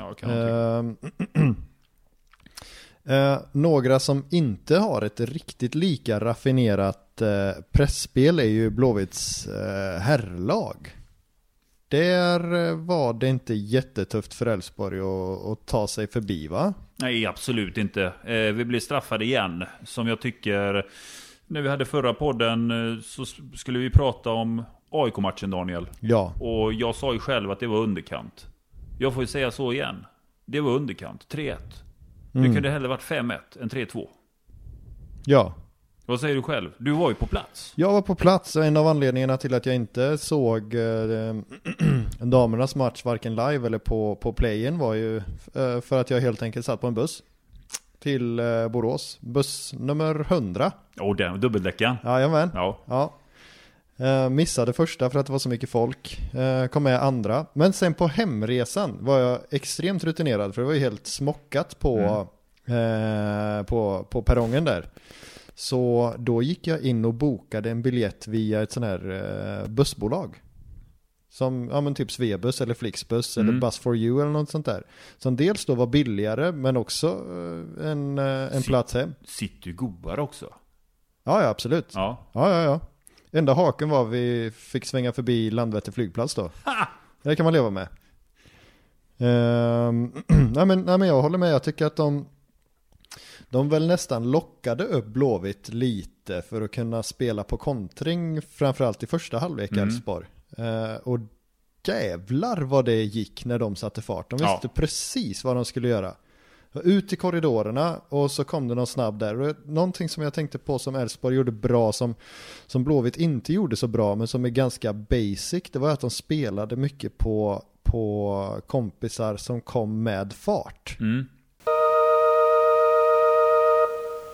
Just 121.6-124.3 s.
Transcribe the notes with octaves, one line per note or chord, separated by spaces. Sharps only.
A#4 D#5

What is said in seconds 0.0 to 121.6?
Ja, kan eh, Eh, några som inte har ett riktigt lika raffinerat eh, pressspel är ju Blåvitts eh, herrlag. Där eh, var det inte jättetufft för Elfsborg att, att, ta sig förbi va? Nej, absolut inte. Eh, vi blir straffade igen. Som jag tycker, när vi hade förra podden eh, så skulle vi prata om AIK-matchen Daniel. Ja. Och jag sa ju själv att det var underkant. Jag får ju säga så igen. Det var underkant, 3-1. Mm. Det kunde hellre varit 5-1 än 3-2. Ja. Vad säger du själv? Du var ju på plats. Jag var på plats och en av anledningarna till att jag inte såg eh, damernas match varken live eller på, på playen var ju eh, för att jag helt enkelt satt på en buss till eh, Borås. Buss nummer 100. Och den dubbeldäckaren. Jajamän. Ja. Ja. Eh, missade första för att det var så mycket folk. Eh, kom med andra. Men sen på hemresan var jag extremt rutinerad för det var ju helt smockat på, eh, på, på perrongen där. Så då gick jag in och bokade en biljett via ett sån här eh, bussbolag. Som, ja men typ Svebus eller Flixbus eller Mm. Bus for you eller något sånt där. Som dels då var billigare men också eh, en, eh, en plats hem. Sitter ju godare också. Ja, ja absolut. Ja. Ja, ja, ja. Enda haken var vi fick svänga förbi Landvetter flygplats då. Ha! Det kan man leva med. Ehm, nej, men, nej men jag håller med, jag tycker att de de väl nästan lockade upp Blåvitt lite för att kunna spela på kontring framförallt i första halvlek Mm. Elfsborg. Eh, och jävlar vad det gick när de satte fart. De visste Ja. precis vad de skulle göra. Ut i korridorerna och så kom det någon snabb där. Och någonting som jag tänkte på som Elfsborg gjorde bra som, som Blåvitt inte gjorde så bra men som är ganska basic det var att de spelade mycket på, på kompisar som kom med fart. Mm.